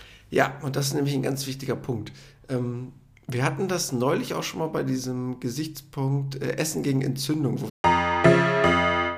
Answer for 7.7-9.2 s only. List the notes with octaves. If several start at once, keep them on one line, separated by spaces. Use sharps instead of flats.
F2 A#5
C#3 F3 E5
F2